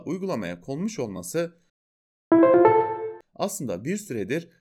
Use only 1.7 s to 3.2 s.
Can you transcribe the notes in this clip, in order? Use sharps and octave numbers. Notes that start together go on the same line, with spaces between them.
E4
C5
F4
A4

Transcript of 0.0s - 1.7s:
uygulamaya konmuş olması